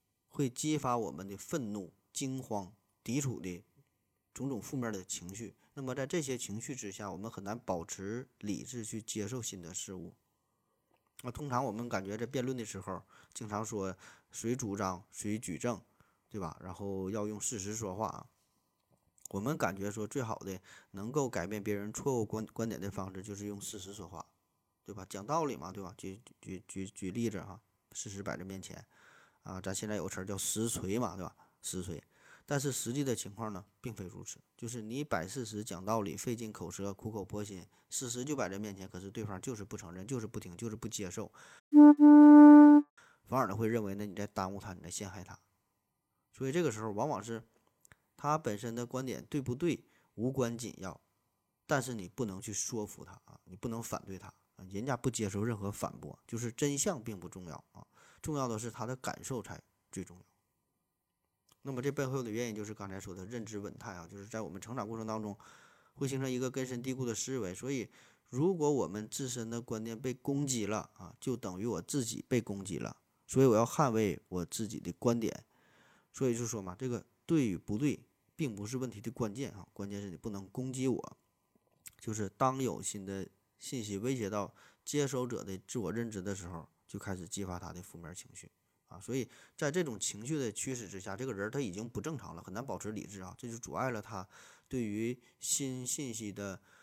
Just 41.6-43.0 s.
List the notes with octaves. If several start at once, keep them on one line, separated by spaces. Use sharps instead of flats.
D4
D4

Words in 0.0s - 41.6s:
会激发我们的愤怒、惊慌、抵触的种种负面的情绪。那么在这些情绪之下，我们很难保持理智去接受新的事物。那通常我们感觉在辩论的时候，经常说谁主张谁举证，对吧？然后要用事实说话。我们感觉说最好的能够改变别人错误观观点的方式，就是用事实说话，对吧？讲道理嘛，对吧？举举举举例子哈，事实摆在面前，啊，咱现在有个词儿叫实锤嘛，对吧？实锤。但是实际的情况呢，并非如此，就是你摆事实讲道理，费尽口舌，苦口婆心，事实就摆在面前，可是对方就是不承认，就是不听，就是不接受，